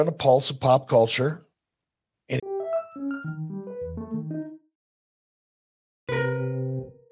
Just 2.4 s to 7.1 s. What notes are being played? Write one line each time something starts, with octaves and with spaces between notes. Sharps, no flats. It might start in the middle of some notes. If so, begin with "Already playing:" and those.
G4
E5
E6
C#4
F6
D#3
G3
B4
E2
A3
D#3
D#4
C3 A#4 B4